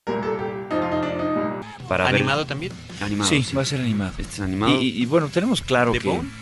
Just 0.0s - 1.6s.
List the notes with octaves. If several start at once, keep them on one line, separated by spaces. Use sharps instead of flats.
C2 A#2 G3 A#4
A4
G4
F2 C3 F3 D#4
F4
D#4
D4
D#4
C2 A#2 G3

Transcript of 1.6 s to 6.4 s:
para ver- ¿Animado también? Animado, Sí, sí. va a ser animado. Este es animado. Y, y- y bueno, tenemos claro ¿The que Bone?